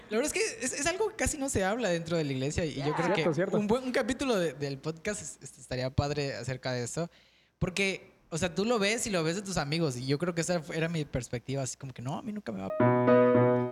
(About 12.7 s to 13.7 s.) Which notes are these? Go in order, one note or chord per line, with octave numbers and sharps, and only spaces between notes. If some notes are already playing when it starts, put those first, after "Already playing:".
Already playing: D#5
B2
B3 D#5
B2